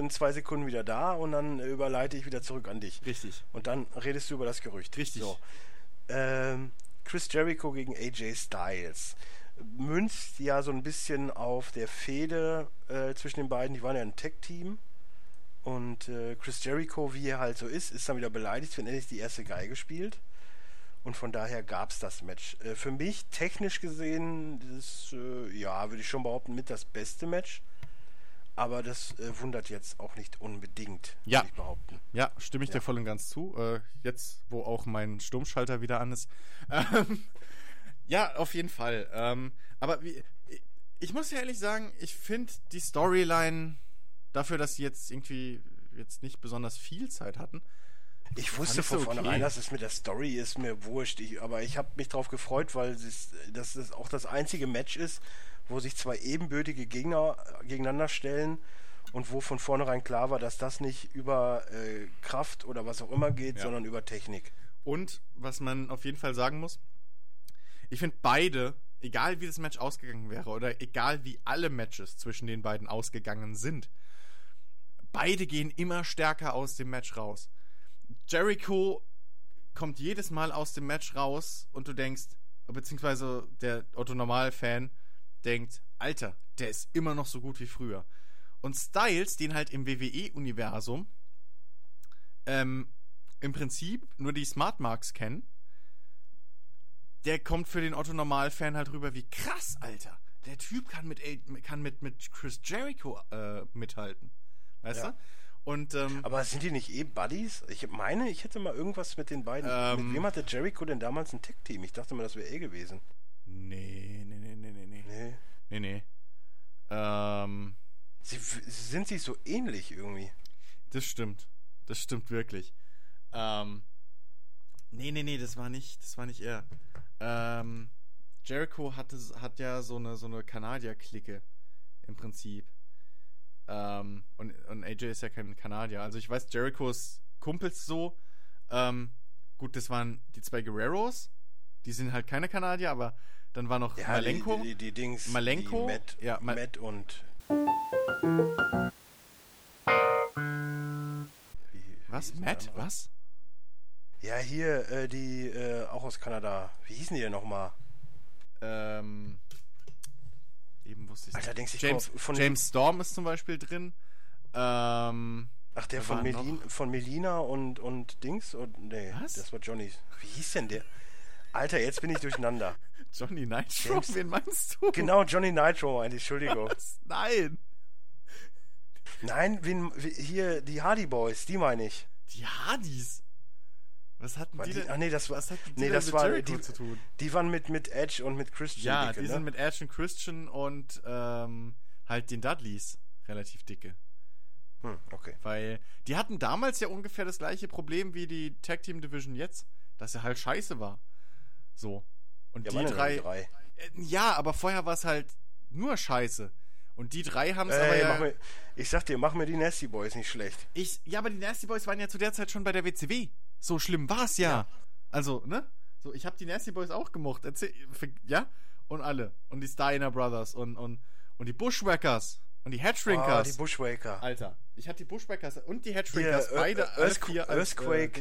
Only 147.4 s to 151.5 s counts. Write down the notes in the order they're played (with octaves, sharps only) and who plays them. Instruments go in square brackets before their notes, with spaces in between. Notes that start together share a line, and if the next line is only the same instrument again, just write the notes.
[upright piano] D4
A5
C5
F6
E3
A#4
F6
B1
[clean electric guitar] A#4 C5 D5 D#5 F#5
D3